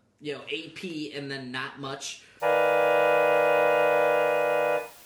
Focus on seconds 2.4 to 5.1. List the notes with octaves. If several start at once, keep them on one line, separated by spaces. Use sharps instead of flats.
D#3 B4 D5 F5 G#5 A#5